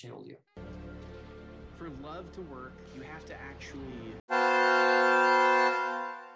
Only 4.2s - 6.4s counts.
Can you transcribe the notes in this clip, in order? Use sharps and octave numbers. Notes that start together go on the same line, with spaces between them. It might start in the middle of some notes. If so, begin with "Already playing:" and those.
B3 F#4 C5 F5 G5 A5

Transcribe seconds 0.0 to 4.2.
şey oluyor. For love to work, you have to actually